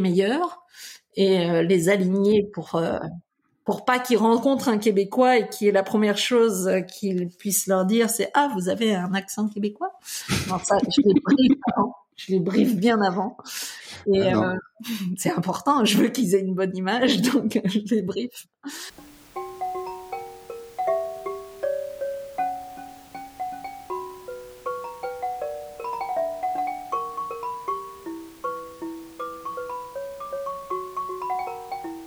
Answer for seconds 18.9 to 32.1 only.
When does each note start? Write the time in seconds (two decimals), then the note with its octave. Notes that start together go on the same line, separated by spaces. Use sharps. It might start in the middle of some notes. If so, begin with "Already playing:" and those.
18.98 D4
19.36 F#4 G5
19.61 F#5
19.75 F#4
19.86 A#5
20.12 A#4 G5
20.50 A#4
20.79 F#5
20.87 G4 E5
21.26 G4
21.63 C#5 D5
22.01 C#5
22.38 C#4 F#5
22.77 C#4
23.15 C#4 G5
23.40 F#5
23.52 C#4
23.64 G5
23.90 F#4 B5
24.28 B4
24.66 B4 C#6
24.84 A#5
25.03 B4 G5
25.22 F#5
25.41 A#4 D5
25.80 A#4 B5
25.93 A#5
26.01 G5
26.09 F#5
26.16 D4 E5
26.43 F#5
26.55 D4 F#5
26.67 G5
26.92 A#4 C#6
27.17 C#6
27.31 A#4
27.43 B5
27.68 G4 C#6
28.06 E4
28.44 B4 C#6
28.82 E4
29.19 B4 D6
29.45 C#6
29.57 B4
29.69 B5
29.95 C#5
30.20 D6
30.33 C#5
30.46 C#6
30.70 F#4 C#6
30.97 C#6
31.09 F#4
31.22 B5
31.30 F#5
31.39 G5
31.47 A#4 A#5
31.72 G5
31.84 E4